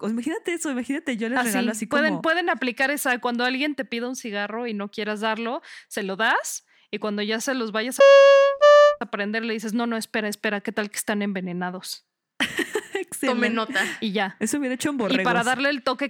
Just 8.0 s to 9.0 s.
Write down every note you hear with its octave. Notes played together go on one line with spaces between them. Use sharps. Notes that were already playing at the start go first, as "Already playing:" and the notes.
Already playing: C#5
D5